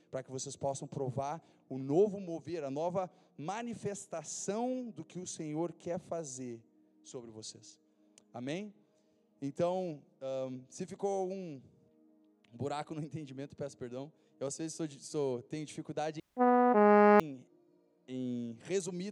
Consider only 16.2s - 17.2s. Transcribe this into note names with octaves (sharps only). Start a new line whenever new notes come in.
B3
G#3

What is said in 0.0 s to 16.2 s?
para que vocês possam provar o novo mover, a nova manifestação do que o Senhor quer fazer sobre vocês. Amém? Então, um, se ficou um buraco no entendimento, peço perdão. Eu às vezes sou, sou, tenho dificuldade